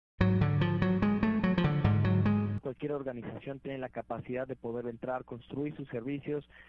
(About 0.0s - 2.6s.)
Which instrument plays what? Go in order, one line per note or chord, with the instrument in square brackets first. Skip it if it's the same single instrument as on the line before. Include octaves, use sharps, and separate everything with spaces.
[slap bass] G#2 F#3
D3
F3
F#3
G#3
A3
F#3
F3
D3
G#2 D3
F#3
G#3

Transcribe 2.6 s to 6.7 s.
cualquier organización tiene la capacidad de poder entrar, construir sus servicios